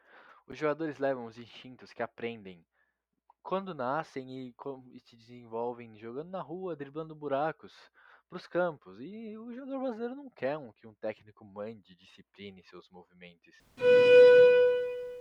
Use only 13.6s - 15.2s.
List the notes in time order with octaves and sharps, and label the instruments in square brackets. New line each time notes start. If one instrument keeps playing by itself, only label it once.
[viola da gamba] B4